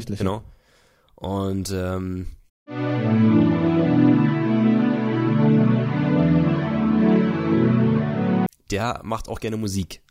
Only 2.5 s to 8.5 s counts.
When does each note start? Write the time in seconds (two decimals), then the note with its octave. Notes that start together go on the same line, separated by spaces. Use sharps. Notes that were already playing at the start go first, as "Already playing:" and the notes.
2.66 B2 B3 D4
2.94 A2 A3 E4
3.23 F#2 E3 D4
3.51 F#2 E3 B3 E4
3.79 B2 B3 D4
4.08 D3 A3 E4
4.37 B2 A3 E4
4.65 D3 B3 D4
4.94 B2 A3 E4
5.23 D3 A3 D4
5.51 B2 F#3 A3
5.79 F#2 D3 B3 D4
6.08 E2 E3 D4
6.36 F#2 D3 A3 E4
6.65 E2 D3 A3
6.93 D3 F#3 A3 E4
7.22 F#2 E3 A3 E4
7.51 B2 F#3 A3
7.79 F#2 D3 A3
8.07 A2 F#3 B3